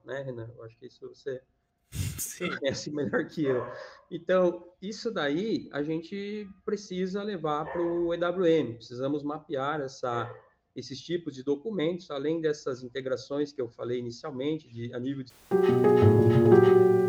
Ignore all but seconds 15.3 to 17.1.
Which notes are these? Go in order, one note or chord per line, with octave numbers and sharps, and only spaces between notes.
F#3 G4
B2
F#3 G#4
A2
A#2
A#2
G#4
F#3 G4
F#3